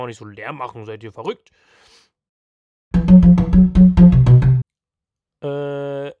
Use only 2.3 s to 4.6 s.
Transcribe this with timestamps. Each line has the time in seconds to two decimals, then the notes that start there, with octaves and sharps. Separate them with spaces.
2.94 E3
3.08 F#3
3.23 F3
3.38 E3
3.53 F#3
3.75 F#3
3.97 F3
4.12 C3
4.26 B2
4.42 C3